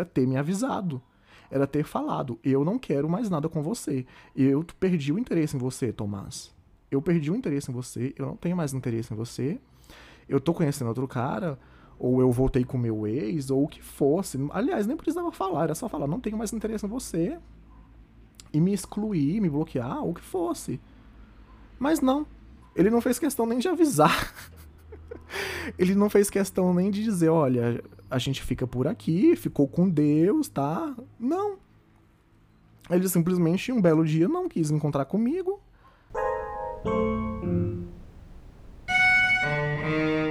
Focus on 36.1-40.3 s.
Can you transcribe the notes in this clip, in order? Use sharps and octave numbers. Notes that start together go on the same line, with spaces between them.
A4 B4 C5 D#5 G#5 A#5
B1 F#2 A3 A4 C5 C#6
F2 G#2 F3
F#5
D3
D#3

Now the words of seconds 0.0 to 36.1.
ter me avisado era ter falado: eu não quero mais nada com você. Eu perdi o interesse em você, Tomás. Eu perdi o interesse em você, eu não tenho mais interesse em você. Eu tô conhecendo outro cara, ou eu voltei com meu ex, ou o que fosse. Aliás, nem precisava falar, era só falar: não tenho mais interesse em você. E me excluir, me bloquear, ou o que fosse. Mas não. Ele não fez questão nem de avisar. ele não fez questão nem de dizer, olha, a gente fica por aqui, ficou com Deus, tá? Não. Ele simplesmente, um belo dia, não quis encontrar comigo